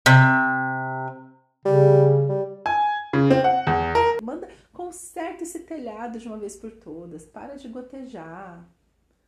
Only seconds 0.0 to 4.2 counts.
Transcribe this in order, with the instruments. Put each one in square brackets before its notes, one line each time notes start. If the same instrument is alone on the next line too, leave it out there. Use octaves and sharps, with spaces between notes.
[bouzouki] C3
[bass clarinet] C#3 [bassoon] G3
[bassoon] G3
[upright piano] G#5
C#3
C4
F#5
E2
A#4